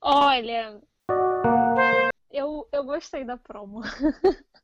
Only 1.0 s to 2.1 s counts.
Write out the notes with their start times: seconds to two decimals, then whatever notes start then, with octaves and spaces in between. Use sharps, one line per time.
1.09 F#4 D5 D#5
1.44 A#3 F#5
1.76 C5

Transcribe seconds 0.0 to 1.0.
Olha,